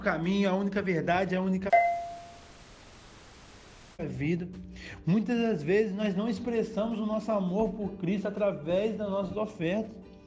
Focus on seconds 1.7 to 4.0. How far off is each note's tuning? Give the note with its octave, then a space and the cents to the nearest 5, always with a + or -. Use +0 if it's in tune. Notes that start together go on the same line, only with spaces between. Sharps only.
F5 -25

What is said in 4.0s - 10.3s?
vida. Muitas das vezes nós não expressamos o nosso amor por Cristo através das nossas ofertas.